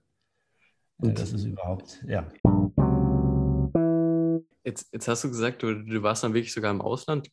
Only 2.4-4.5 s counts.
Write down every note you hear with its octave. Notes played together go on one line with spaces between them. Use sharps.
A#1 G2
C#2 C3 F#3
E3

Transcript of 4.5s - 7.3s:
Jetzt, jetzt hast du gesagt, du, du warst dann wirklich sogar im Ausland.